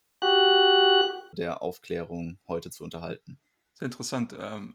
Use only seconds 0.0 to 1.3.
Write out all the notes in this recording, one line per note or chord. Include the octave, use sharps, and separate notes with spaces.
F#4 G4 F#6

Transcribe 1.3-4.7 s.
der Aufklärung heute zu unterhalten. Sehr interessant. Ähm,